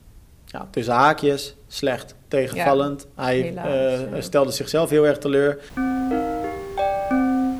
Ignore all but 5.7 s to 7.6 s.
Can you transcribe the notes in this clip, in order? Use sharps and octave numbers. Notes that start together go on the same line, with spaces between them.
C4
D#4 A#4 F5
G4
D5 G5
C4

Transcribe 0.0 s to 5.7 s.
ja, tussen haakjes, slecht. Tegenvallend. hij helaas, eh, ja. stelde zichzelf heel erg teleur.